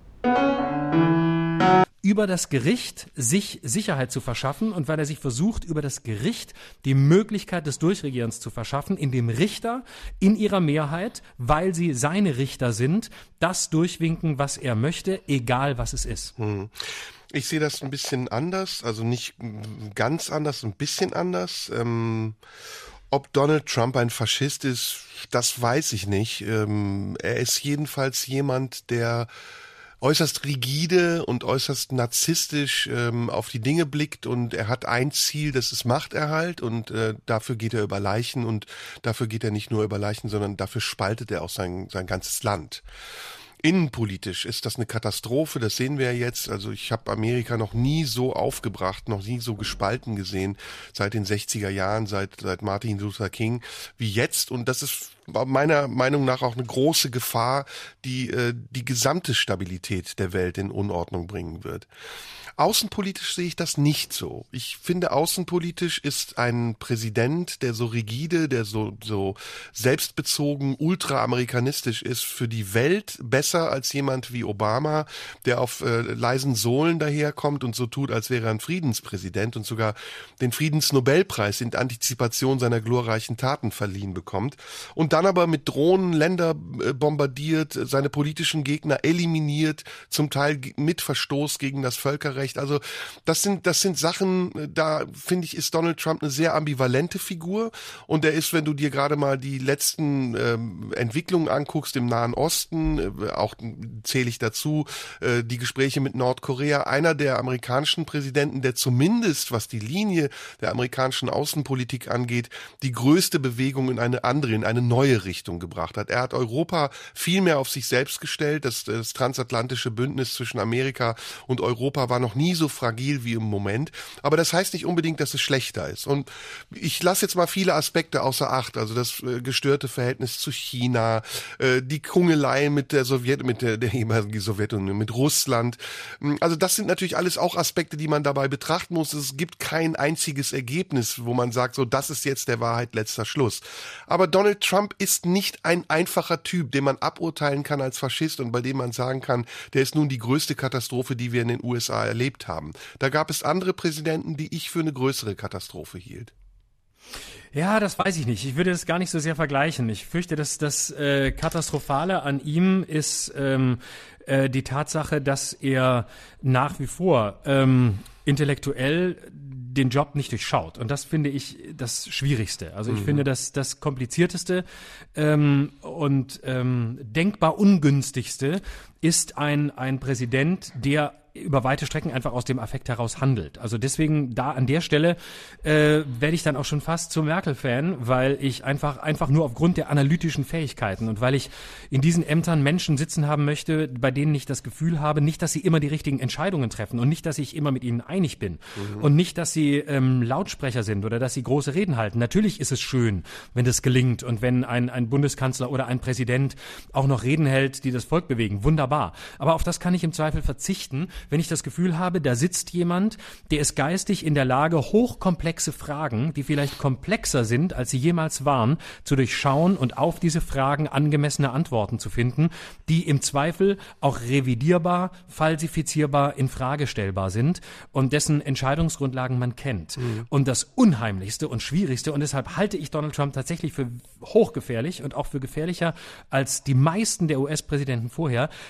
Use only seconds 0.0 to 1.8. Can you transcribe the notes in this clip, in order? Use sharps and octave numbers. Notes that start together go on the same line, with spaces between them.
B3
C#4
D3
E3
F#3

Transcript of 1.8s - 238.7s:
über das Gericht sich Sicherheit zu verschaffen und weil er sich versucht, über das Gericht die Möglichkeit des Durchregierens zu verschaffen, indem Richter in ihrer Mehrheit, weil sie seine Richter sind, das durchwinken, was er möchte, egal was es ist. Mhm. Ich sehe das ein bisschen anders, also nicht ganz anders, ein bisschen anders. Ähm ob Donald Trump ein Faschist ist, das weiß ich nicht. Ähm, er ist jedenfalls jemand, der äußerst rigide und äußerst narzisstisch ähm, auf die Dinge blickt und er hat ein Ziel, das ist Machterhalt und äh, dafür geht er über Leichen und dafür geht er nicht nur über Leichen, sondern dafür spaltet er auch sein, sein ganzes Land. Innenpolitisch ist das eine Katastrophe, das sehen wir ja jetzt. Also ich habe Amerika noch nie so aufgebracht, noch nie so gespalten gesehen seit den 60er Jahren, seit, seit Martin Luther King wie jetzt. Und das ist meiner Meinung nach auch eine große Gefahr, die äh, die gesamte Stabilität der Welt in Unordnung bringen wird. Außenpolitisch sehe ich das nicht so. Ich finde, außenpolitisch ist ein Präsident, der so rigide, der so, so selbstbezogen, ultraamerikanistisch ist, für die Welt besser als jemand wie Obama, der auf äh, leisen Sohlen daherkommt und so tut, als wäre er ein Friedenspräsident und sogar den Friedensnobelpreis in Antizipation seiner glorreichen Taten verliehen bekommt. Und dann aber mit Drohnen Länder äh, bombardiert, seine politischen Gegner eliminiert, zum Teil mit Verstoß gegen das Völkerrecht Recht. Also das sind das sind Sachen, äh, da finde ich ist Donald Trump eine sehr ambivalente Figur und er ist, wenn du dir gerade mal die letzten ähm, Entwicklungen anguckst im Nahen Osten, äh, auch zähle ich dazu äh, die Gespräche mit Nordkorea, einer der amerikanischen Präsidenten, der zumindest was die Linie der amerikanischen Außenpolitik angeht, die größte Bewegung in eine andere, in eine neue Richtung gebracht hat. Er hat Europa viel mehr auf sich selbst gestellt. Das, das transatlantische Bündnis zwischen Amerika und Europa war noch nie so fragil wie im Moment. Aber das heißt nicht unbedingt, dass es schlechter ist. Und ich lasse jetzt mal viele Aspekte außer Acht. Also das äh, gestörte Verhältnis zu China, äh, die Kungelei mit der Sowjet, mit der, der ehemaligen Sowjetunion, mit Russland. Hm, also das sind natürlich alles auch Aspekte, die man dabei betrachten muss. Es gibt kein einziges Ergebnis, wo man sagt, so das ist jetzt der Wahrheit letzter Schluss. Aber Donald Trump ist nicht ein einfacher Typ, den man aburteilen kann als Faschist und bei dem man sagen kann, der ist nun die größte Katastrophe, die wir in den USA erlebt haben. Da gab es andere Präsidenten, die ich für eine größere Katastrophe hielt. Ja, das weiß ich nicht. Ich würde das gar nicht so sehr vergleichen. Ich fürchte, dass das äh, Katastrophale an ihm ist ähm, äh, die Tatsache, dass er nach wie vor ähm, intellektuell den Job nicht durchschaut. Und das finde ich das Schwierigste. Also ich mhm. finde das das komplizierteste ähm, und ähm, denkbar ungünstigste ist ein ein Präsident, der über weite Strecken einfach aus dem Affekt heraus handelt. Also deswegen da an der Stelle äh, werde ich dann auch schon fast zum Merkel-Fan, weil ich einfach einfach nur aufgrund der analytischen Fähigkeiten und weil ich in diesen Ämtern Menschen sitzen haben möchte, bei denen ich das Gefühl habe, nicht, dass sie immer die richtigen Entscheidungen treffen und nicht, dass ich immer mit ihnen einig bin mhm. und nicht, dass sie ähm, Lautsprecher sind oder dass sie große Reden halten. Natürlich ist es schön, wenn das gelingt und wenn ein, ein Bundeskanzler oder ein Präsident auch noch Reden hält, die das Volk bewegen. Wunderbar. Aber auf das kann ich im Zweifel verzichten, wenn ich das Gefühl habe, da sitzt jemand, der ist geistig in der Lage, hochkomplexe Fragen, die vielleicht komplexer sind, als sie jemals waren, zu durchschauen und auf diese Fragen angemessene Antworten zu finden, die im Zweifel auch revidierbar, falsifizierbar, in Frage stellbar sind und dessen Entscheidungsgrundlagen man kennt. Mhm. Und das Unheimlichste und Schwierigste, und deshalb halte ich Donald Trump tatsächlich für hochgefährlich und auch für gefährlicher als die meisten der US-Präsidenten vorher,